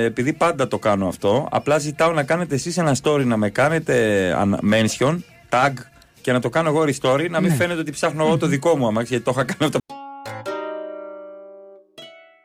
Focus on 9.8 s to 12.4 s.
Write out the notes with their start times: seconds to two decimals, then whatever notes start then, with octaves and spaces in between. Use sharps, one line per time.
9.90 C#4
10.26 A2 A3 C4
10.46 G3 D#4 F#4 C5
11.98 E5 F#5